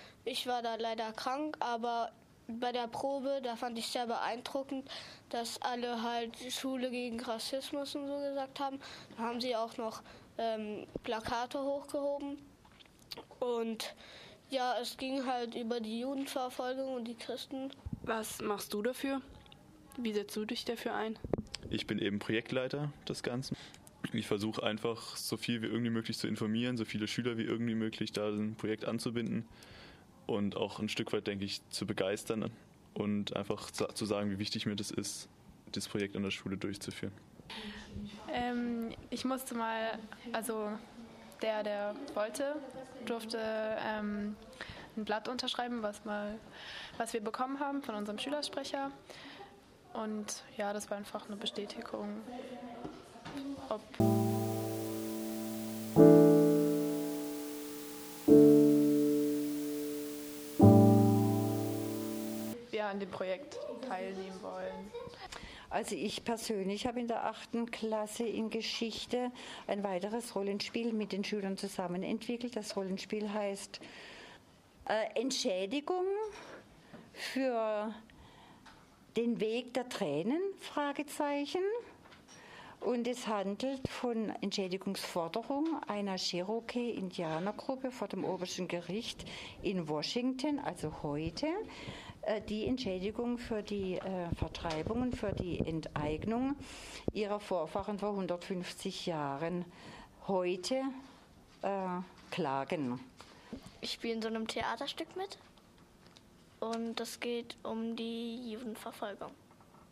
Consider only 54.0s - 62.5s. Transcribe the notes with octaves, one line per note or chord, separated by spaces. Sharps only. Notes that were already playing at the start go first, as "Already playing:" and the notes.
Already playing: A2 G3 E4
E3 A3 D4
D3 A3 D4
A2 G3 D4